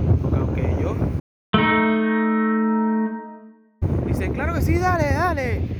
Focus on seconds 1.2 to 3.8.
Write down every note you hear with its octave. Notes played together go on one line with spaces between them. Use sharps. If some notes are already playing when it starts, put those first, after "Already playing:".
A3 D#4